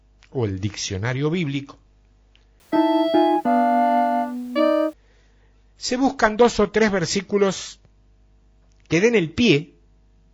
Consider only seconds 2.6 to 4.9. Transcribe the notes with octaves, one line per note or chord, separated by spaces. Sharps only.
D#4 E4 E5 A5
D#4 F4 G#5
B3 D4 F5
D#4 D5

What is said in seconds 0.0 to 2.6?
o el diccionario bíblico,